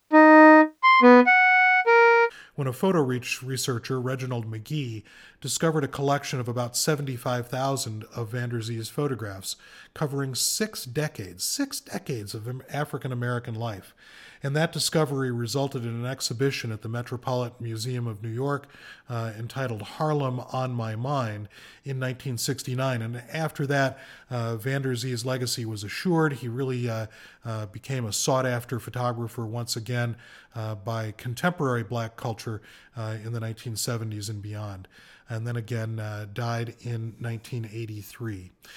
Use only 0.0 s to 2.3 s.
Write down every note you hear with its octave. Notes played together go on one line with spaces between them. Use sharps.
D#4
C6
B3
F#5
A#4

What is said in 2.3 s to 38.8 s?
when a photo reach researcher, Reginald McGhee, discovered a collection of about 75,000 of van der Zee's photographs, covering six decades, six decades of African American life. And that discovery resulted in an exhibition at the Metropolitan Museum of New York uh, entitled Harlem on My Mind in 1969. And after that, uh, van der Zee's legacy was assured. He really uh, uh became a sought after photographer once again uh, by contemporary black culture uh, in the 1970s and beyond and then again uh, died in 1983.